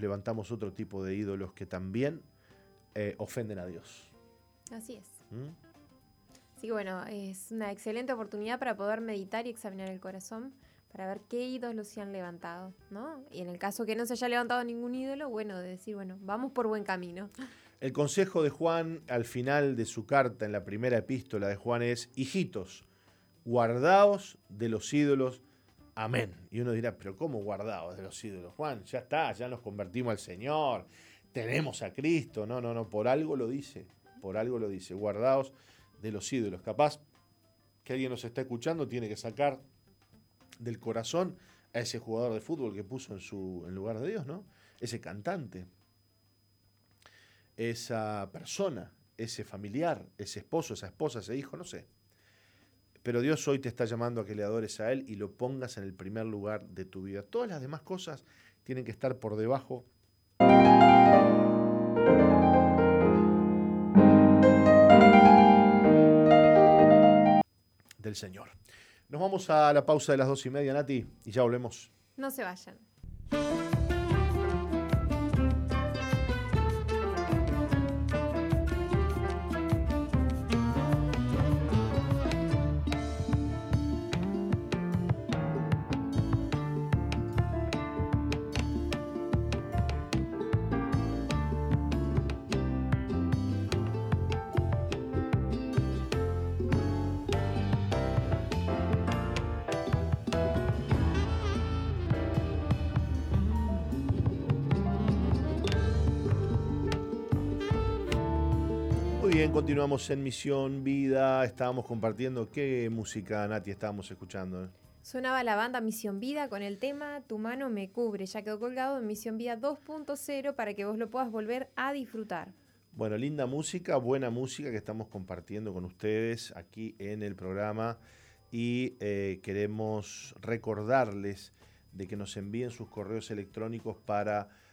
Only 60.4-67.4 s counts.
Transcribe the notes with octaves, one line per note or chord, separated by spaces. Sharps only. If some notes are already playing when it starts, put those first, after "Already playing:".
Already playing: A#2 G3 C4 D#5 F5
G5
G5
G#5
F5
G5
D#5
A#2 G#3 D#4 D5
A#4
F2 D3 G#3 C4 D#4 C5
D5
G#5
G5
C5
A#4
G#2 F3 G#3 G#4
G2 D#3 G#3 C4 D#4
C5
D#5
G#2 G3 A#3 F5
F5
G5
G#5
G5
D#3 A#3 D#4
D#5
F5
D#5
G4
G4
G#2 D#3 A#3 D#4 D#5
F5
F5
G5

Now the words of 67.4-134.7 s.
del Señor. Nos vamos a la pausa de las dos y media, Nati, y ya volvemos. No se vayan. Continuamos en Misión Vida. Estábamos compartiendo qué música, Nati, estábamos escuchando. Sonaba la banda Misión Vida con el tema Tu mano me cubre. Ya quedó colgado en Misión Vida 2.0 para que vos lo puedas volver a disfrutar. Bueno, linda música, buena música que estamos compartiendo con ustedes aquí en el programa y eh, queremos recordarles de que nos envíen sus correos electrónicos para